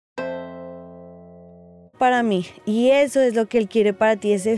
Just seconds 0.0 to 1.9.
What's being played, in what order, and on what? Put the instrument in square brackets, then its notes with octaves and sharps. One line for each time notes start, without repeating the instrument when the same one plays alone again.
[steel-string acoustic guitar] F2 E5 [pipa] C5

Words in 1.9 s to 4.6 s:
para mí. Y eso es lo que Él quiere para ti. Ese